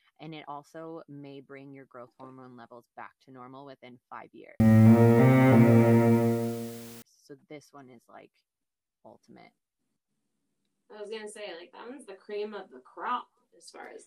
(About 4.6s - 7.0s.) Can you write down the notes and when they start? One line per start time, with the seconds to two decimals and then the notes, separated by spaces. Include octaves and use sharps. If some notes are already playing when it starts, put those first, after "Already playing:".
Already playing: A2
4.86 A#2
5.18 C3
5.51 A#2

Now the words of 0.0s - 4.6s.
And it also may bring your growth hormone levels back to normal within five years.